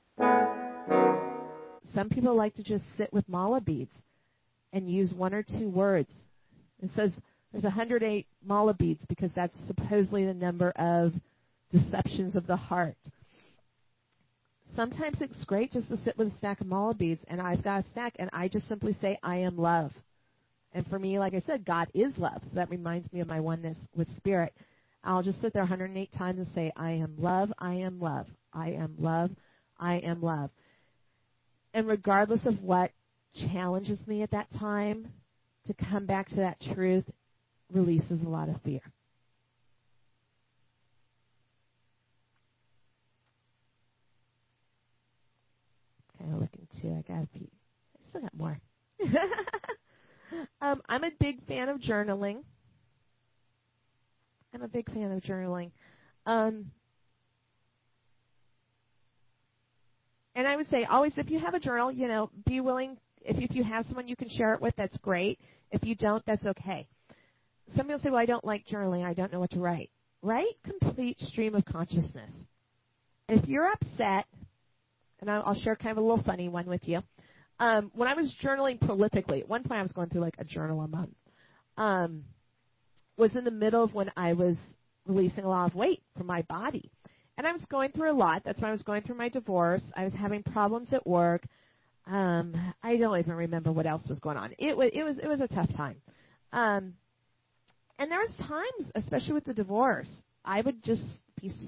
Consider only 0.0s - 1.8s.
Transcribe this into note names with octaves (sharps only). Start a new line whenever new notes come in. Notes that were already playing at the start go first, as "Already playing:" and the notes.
A2 G#3 B3
F#2 D#3 F#3 B3